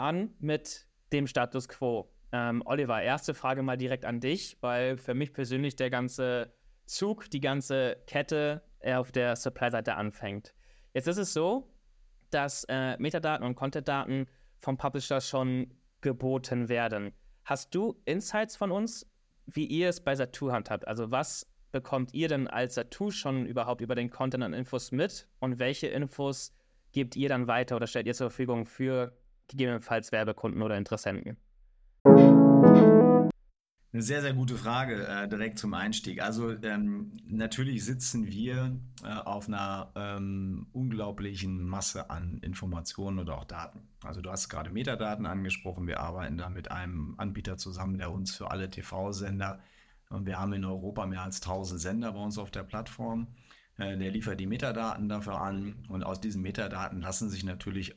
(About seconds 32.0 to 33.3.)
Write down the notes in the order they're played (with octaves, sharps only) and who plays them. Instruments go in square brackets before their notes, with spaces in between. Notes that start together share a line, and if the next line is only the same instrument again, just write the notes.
[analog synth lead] C#3 [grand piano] E3 A3 C#4
[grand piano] E3 G#3 D#4 G#4 [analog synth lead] B3
[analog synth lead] A3
B3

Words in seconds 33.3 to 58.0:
Eine sehr, sehr gute Frage äh, direkt zum Einstieg. Also ähm, natürlich sitzen wir äh, auf einer ähm, unglaublichen Masse an Informationen oder auch Daten. Also du hast gerade Metadaten angesprochen. Wir arbeiten da mit einem Anbieter zusammen, der uns für alle TV-Sender und wir haben in Europa mehr als 1000 Sender bei uns auf der Plattform. Äh, der liefert die Metadaten dafür an und aus diesen Metadaten lassen sich natürlich